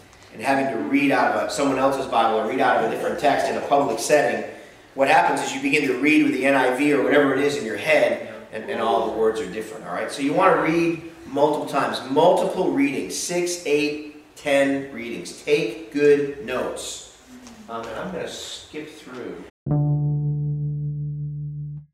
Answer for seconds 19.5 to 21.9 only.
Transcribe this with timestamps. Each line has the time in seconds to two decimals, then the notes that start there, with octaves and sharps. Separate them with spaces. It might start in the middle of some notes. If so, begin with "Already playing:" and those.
19.66 C#2 D3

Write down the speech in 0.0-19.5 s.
and having to read out of a, someone else's Bible or read out of a different text in a public setting, what happens is you begin to read with the NIV or whatever it is in your head, and, and all the words are different. All right, so you want to read multiple times, multiple readings, six, eight, ten readings. Take good notes. Um, and I'm going to skip through.